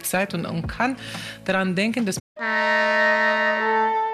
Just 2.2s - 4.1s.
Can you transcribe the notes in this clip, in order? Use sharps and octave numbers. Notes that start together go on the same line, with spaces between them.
A3 D#5 A#5
A4